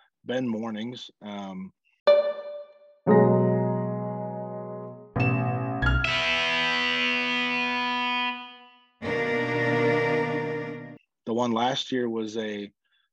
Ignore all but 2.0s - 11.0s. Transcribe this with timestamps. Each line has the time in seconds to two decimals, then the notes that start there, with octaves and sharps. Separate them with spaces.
2.07 D5
3.06 B2 F#3 G#3 G#4 A#5 A#6
5.16 A1 B2 E7
5.82 B1 F6 G#6
6.05 B3 E5
9.03 B2 D#3 A#3 D4 A#4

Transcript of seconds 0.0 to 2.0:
been mornings. Um,